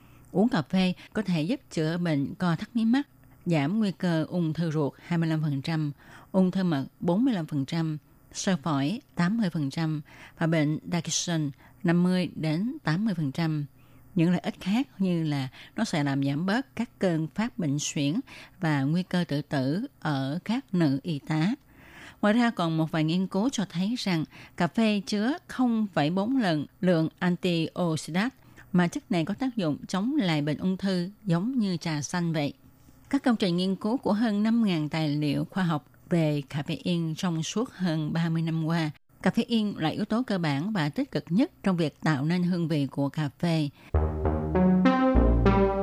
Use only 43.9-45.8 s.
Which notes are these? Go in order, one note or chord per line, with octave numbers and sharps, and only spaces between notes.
D#2
D#2
F#3
C4
A#1
G3